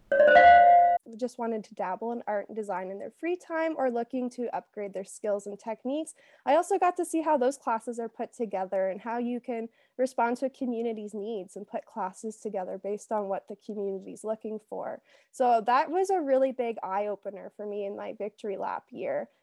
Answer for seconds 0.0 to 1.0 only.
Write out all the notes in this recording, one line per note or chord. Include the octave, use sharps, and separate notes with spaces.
C#5
D5
C5
F5